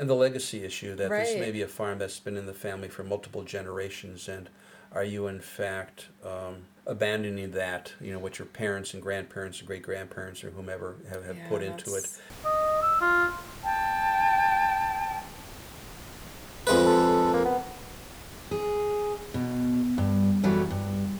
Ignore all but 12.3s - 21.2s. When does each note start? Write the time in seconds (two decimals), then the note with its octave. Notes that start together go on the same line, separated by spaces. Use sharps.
12.45 D#5
12.82 E6
13.01 F4
13.64 G5 A5
16.67 F2 G#3 B4
16.87 A4
17.34 A#3
17.46 B3
18.51 G#4
19.34 B2
19.98 G2
20.44 F#2 E3 F#3 G3 A3
20.70 G2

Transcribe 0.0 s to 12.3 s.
And the legacy issue that right. this may be a farm that's been in the family for multiple generations, and are you in fact um, abandoning that, you know, what your parents and grandparents and great grandparents or whomever have, have yeah, put into it.